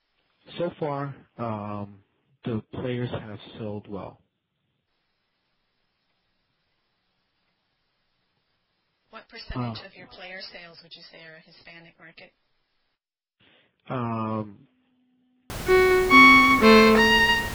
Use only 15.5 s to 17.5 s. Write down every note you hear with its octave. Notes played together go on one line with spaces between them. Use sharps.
F#4
C4 C#6
A3 C5
A#5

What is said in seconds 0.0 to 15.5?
So far, um, the players have sold well. What percentage uh, of your player sales would you say are a Hispanic market? Um,